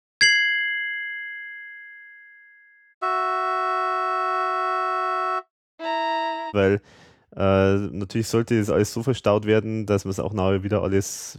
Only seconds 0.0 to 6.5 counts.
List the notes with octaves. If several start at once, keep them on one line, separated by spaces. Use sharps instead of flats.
G#6 C7 F#7
F#4 E5
E4 A#5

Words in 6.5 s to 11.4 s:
weil äh, natürlich sollte das alles so verstaut werden, dass man es auch nachher wieder alles